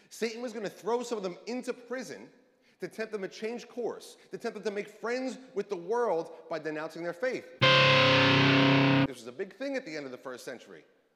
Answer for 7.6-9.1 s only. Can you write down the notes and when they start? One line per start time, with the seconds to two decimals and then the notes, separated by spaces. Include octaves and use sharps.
7.62 C#3 C5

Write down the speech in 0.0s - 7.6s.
Satan was going to throw some of them into prison to tempt them to change course, to tempt them to make friends with the world by denouncing their faith.